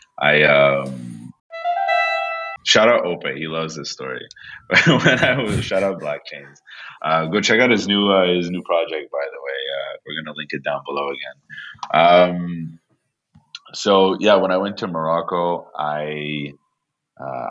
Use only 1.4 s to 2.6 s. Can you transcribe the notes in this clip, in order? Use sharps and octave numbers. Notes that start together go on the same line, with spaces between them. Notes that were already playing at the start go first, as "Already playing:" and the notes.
E5
F5
G5
E5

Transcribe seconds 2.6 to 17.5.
shout out Ope. He loves this story. when I was shout out Black Chains. Uh, go check out his new uh, his new project. By the way, we're gonna link it down below again. Um, so yeah, when I went to Morocco, I uh,